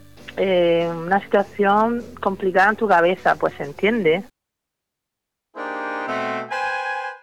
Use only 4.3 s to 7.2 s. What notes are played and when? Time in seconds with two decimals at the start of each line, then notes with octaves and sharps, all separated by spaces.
5.55 A#3 D4 D#4 G4 G#4 C5
6.07 B2 A3 B3 C4
6.51 B4 C5 G5 G#5